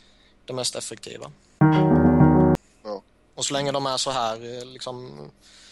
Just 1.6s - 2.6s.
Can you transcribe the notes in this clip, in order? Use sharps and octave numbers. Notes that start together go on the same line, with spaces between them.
D#3
F#3
E2
E2
D#3
F#3